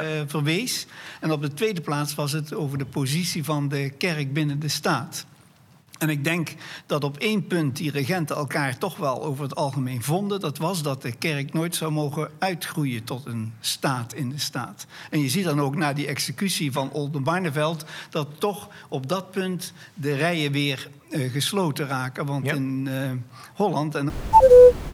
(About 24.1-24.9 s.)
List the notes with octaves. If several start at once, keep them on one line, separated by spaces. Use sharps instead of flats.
A5
C5
B4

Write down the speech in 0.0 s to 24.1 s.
eh, verwees. En op de tweede plaats was het over de positie van de kerk binnen de staat. En ik denk dat op één punt die regenten elkaar toch wel over het algemeen vonden. Dat was dat de kerk nooit zou mogen uitgroeien tot een staat in de staat. En je ziet dan ook na die executie van Oldenbarneveld... dat toch op dat punt de rijen weer eh, gesloten raken. Want Ja. in eh, Holland en